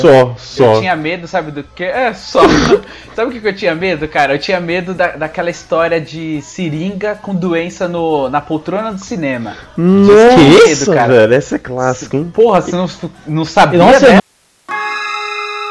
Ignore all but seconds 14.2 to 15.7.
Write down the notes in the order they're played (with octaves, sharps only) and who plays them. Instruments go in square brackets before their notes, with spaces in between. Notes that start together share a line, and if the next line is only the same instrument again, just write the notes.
[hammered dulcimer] F#4 G#4 [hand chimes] C#6 G#6 [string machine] D#6 E6